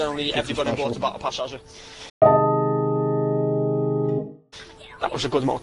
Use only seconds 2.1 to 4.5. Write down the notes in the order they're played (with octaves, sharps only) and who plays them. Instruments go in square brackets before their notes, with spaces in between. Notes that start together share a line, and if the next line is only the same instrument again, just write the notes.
[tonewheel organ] C3 D#3 G#3 [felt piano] D#5 A5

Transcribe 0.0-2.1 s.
that Only everybody bought a battle pass has it.